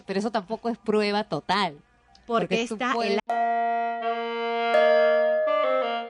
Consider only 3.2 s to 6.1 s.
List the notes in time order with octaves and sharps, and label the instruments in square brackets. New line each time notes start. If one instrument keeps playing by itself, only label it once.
[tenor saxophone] A#3 [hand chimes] F5
[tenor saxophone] A#3
[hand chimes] D#5
[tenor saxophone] D4
C4
A#3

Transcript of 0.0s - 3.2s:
pero eso tampoco es prueba total. porque, está puedes- el